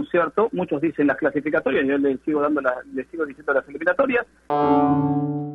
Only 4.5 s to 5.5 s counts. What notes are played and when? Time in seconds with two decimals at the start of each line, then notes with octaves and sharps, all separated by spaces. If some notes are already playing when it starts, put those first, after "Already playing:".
Already playing: D3
4.63 C#4
4.88 D3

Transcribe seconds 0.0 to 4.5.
es cierto? Muchos dicen las clasificatorias, yo les sigo dando la, les sigo diciendo las eliminatorias,